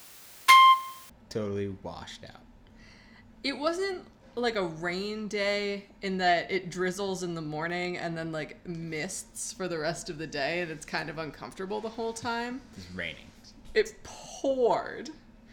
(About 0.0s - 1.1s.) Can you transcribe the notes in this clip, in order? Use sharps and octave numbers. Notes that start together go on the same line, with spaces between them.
C6